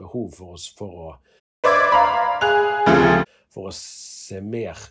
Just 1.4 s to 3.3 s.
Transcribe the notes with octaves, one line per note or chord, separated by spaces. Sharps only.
B4 C5 D5 E5 D6 G#6
F5 A#5 B5
G#4 F#6 F7
D2 C#3 F3 C4 G4 A4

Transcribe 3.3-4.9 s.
for å se mer